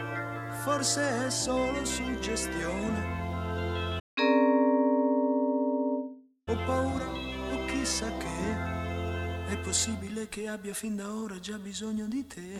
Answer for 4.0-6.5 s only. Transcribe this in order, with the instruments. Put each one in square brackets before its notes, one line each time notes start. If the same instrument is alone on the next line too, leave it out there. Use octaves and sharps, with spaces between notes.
[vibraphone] C4 C#4 G#4 A#4 D5 A#5